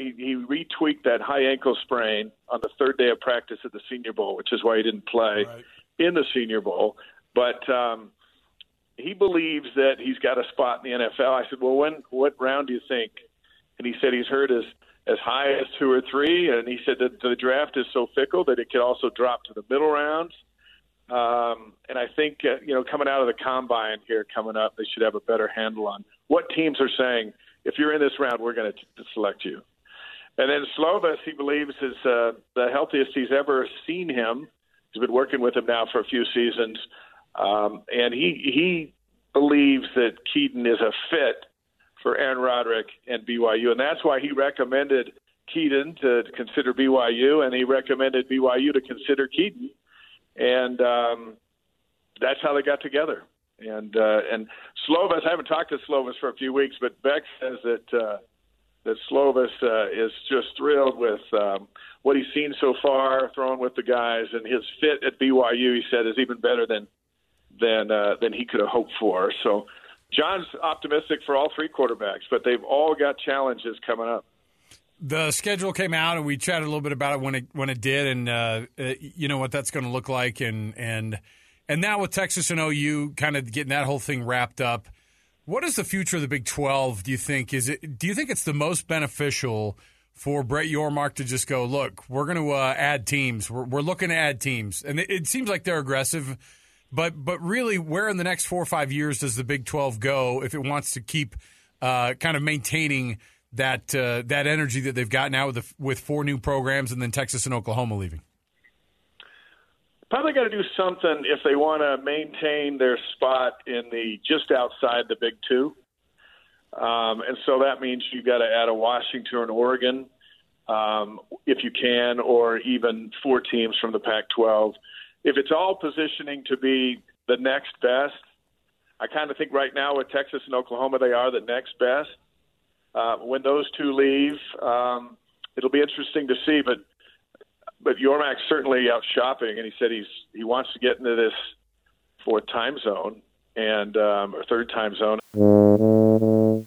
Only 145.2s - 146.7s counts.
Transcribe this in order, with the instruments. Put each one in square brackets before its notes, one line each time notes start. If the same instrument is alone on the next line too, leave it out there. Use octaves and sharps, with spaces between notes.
[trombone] G#2
A2
A2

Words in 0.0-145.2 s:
He he retweaked that high ankle sprain on the third day of practice at the Senior Bowl, which is why he didn't play in the Senior Bowl. But um, he believes that he's got a spot in the NFL. I said, well, when what round do you think? And he said he's heard as as high as two or three, and he said that the draft is so fickle that it could also drop to the middle rounds. Um, and I think uh, you know, coming out of the combine here, coming up, they should have a better handle on what teams are saying. If you're in this round, we're going to select you. And then Slovis, he believes, is uh, the healthiest he's ever seen him He's been working with him now for a few seasons, um, and he he believes that Kedon is a fit for Aaron Roderick and BYU, and that's why he recommended Kedon to consider BYU, and he recommended BYU to consider Kedon, and um, that's how they got together. And uh, and Slovis, I haven't talked to Slovis for a few weeks, but Beck says that uh, that Slovis uh, is just thrilled with um, what he's seen so far, throwing with the guys, and his fit at BYU. He said is even better than than uh, than he could have hoped for. So John's optimistic for all three quarterbacks, but they've all got challenges coming up. The schedule came out, and we chatted a little bit about it when it when it did, and uh, uh you know what that's going to look like, and and and now with Texas and OU kind of getting that whole thing wrapped up. What is the future of the Big Twelve? Do you think is it? Do you think it's the most beneficial for Brett Yormark to just go? Look, we're going to uh, add teams. We're, we're looking to add teams, and it, it seems like they're aggressive but but really, where in the next four or five years does the Big Twelve go if it wants to keep uh, kind of maintaining that uh, that energy that they've got now with the, with four new programs and then Texas and Oklahoma leaving? Probably got to do something if they want to maintain their spot in the just outside the Big Two. Um, and so that means you've got to add a Washington and Oregon, um, if you can, or even four teams from the Pac-12 if it's all positioning to be the next best, I kind of think right now with Texas and Oklahoma, they are the next best. Uh, when those two leave, um, it'll be interesting to see. But but Yormark's certainly out shopping, and he said he's he wants to get into this fourth time zone and um, or third time zone.